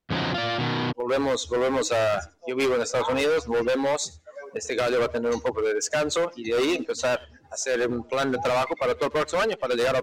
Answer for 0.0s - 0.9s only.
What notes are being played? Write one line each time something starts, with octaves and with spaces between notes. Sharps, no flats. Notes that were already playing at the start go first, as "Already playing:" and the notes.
E2 C#3 F3 F#3 D#4
F4 D5
B2 D#3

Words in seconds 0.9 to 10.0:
Volvemos, volvemos a, yo vivo en Estados Unidos, volvemos, este gallo va a tener un poco de descanso y de ahí empezar a hacer un plan de trabajo para todo el próximo año, para llegar al